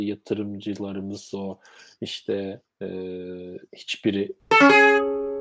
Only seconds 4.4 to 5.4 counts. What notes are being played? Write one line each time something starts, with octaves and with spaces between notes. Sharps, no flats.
A4
C#4
G#4